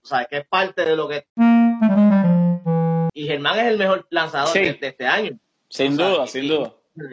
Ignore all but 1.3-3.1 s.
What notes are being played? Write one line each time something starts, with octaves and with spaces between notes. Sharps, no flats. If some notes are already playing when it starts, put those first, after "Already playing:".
A#3
A3
G3
G#3
G3
F3
E3